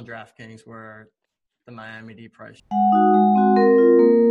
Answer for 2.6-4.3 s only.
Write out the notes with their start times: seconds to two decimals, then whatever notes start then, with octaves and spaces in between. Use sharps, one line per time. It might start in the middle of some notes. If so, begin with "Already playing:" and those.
2.71 G#3 F#5
2.92 D#4 F#4
3.14 G#3
3.35 C4 F#4
3.56 C4 A#4
3.78 F4
3.99 A#3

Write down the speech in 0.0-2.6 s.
on DraftKings, where the Miami D price